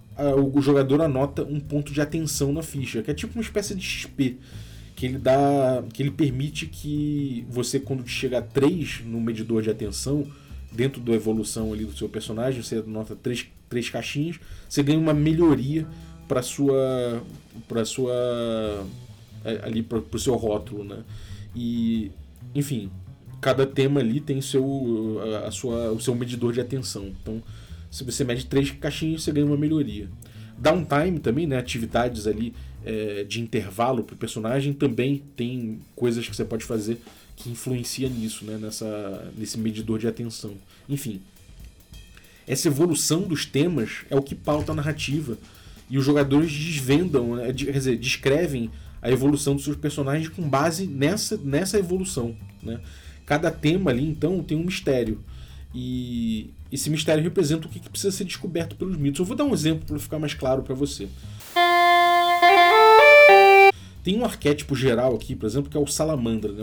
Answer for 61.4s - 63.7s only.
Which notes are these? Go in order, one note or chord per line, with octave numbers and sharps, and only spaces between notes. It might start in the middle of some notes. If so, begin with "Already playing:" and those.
F4
F4
G4
F4
A4
D5
G4